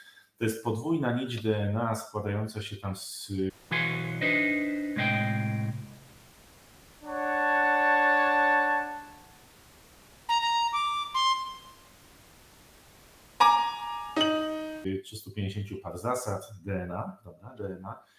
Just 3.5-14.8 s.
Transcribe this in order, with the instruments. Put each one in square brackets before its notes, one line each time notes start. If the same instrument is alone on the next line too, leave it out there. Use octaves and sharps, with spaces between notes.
[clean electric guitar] B1 E3 F#4 F5 G#5 C6
D4 D#4 B4 C5 D#5 E5
A2 C3 G#3 D#5 F5 G5
[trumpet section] D4 C#5 F#5 A5
[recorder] A#5
A#5
D6
C6
[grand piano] G#5 A#5 D6
D#4 F#7